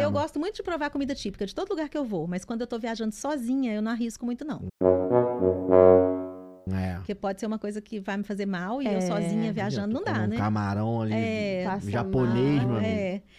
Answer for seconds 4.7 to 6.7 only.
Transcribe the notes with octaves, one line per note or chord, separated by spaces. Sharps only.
F#2
B2
F#2
F#2